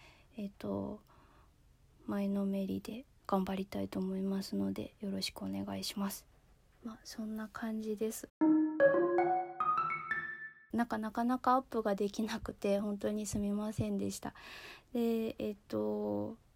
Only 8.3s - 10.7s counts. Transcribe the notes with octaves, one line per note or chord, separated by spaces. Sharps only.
D#4
C#5
F4
F#5
D#6
E6
C#7
A6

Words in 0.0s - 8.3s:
えっ、と前のめりで頑張りたいと思いますのでよろしくお願いします。まあそんな感じです。